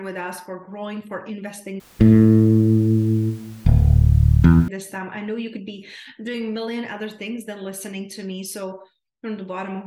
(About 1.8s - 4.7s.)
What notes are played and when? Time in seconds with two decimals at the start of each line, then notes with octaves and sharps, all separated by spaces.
2.01 A2
3.66 D1
4.44 E2